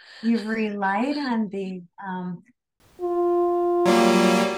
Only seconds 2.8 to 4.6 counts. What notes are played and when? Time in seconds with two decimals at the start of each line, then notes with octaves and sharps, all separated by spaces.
3.02 F4
3.86 F#3 G3 A#3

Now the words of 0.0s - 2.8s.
you've relied on the, um,